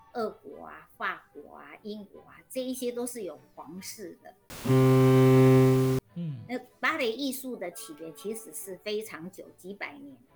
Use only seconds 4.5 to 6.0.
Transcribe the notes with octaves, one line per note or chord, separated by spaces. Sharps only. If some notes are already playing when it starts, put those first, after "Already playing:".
C3